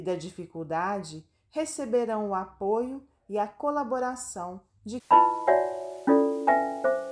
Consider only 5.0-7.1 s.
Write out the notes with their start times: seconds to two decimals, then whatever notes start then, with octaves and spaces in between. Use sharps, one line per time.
5.11 E4 F4 B4 D#5 A5 B5
5.47 F#4 C#5 D5 E5 F#5 G#5
6.07 C#4 E4 F4 A4 D5
6.47 B4 E5 G5 G#5 A#5
6.84 C5 E5 D6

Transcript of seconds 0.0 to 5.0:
da dificuldade, receberão o apoio e a colaboração de